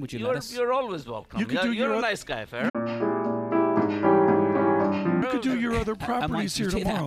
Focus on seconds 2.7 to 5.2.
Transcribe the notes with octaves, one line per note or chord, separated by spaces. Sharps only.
A#2
G#3 E4 G4
A#2
G#3 E4 G4
G#2
E3 G3 C#4 G4
G#2
E3 G3 C#4 G4
G2
F3 C4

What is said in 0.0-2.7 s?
Would you you're, let us? You're always welcome. You could you're, do you're your a nice guy, Ferro.